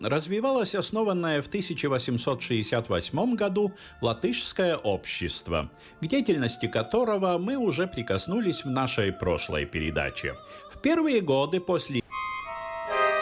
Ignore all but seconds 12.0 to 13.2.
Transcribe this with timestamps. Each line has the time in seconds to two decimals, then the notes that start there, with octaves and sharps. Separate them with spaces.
12.11 C6 C#6 D#6
12.46 E5 A#5
12.88 G4 G#4 C5 D#5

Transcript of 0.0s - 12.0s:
развивалось основанное в 1868 году латышское общество, к деятельности которого мы уже прикоснулись в нашей прошлой передаче. В первые годы после